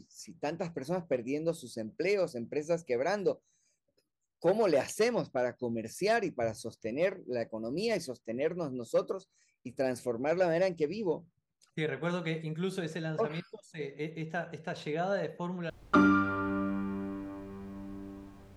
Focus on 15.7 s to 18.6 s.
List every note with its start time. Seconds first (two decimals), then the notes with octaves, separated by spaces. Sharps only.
15.94 G2 D4 D6 F6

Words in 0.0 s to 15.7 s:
si tantas personas perdiendo sus empleos, empresas quebrando, ¿cómo le hacemos para comerciar y para sostener la economía y sostenernos nosotros y transformar la manera en que vivo? Sí, recuerdo que incluso ese lanzamiento, se, e, esta, esta llegada de fórmula